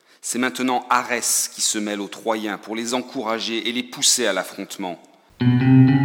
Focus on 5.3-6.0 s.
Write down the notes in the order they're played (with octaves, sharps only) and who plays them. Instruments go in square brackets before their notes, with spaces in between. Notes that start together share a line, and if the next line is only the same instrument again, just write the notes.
[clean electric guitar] B2
C3
C#3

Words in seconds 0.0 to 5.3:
C'est maintenant Arès qui se mêle aux Troyens pour les encourager et les pousser à l'affrontement.